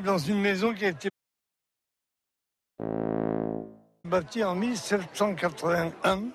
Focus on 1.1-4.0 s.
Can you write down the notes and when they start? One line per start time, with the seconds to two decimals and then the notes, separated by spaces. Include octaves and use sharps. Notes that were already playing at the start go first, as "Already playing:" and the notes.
2.79 A1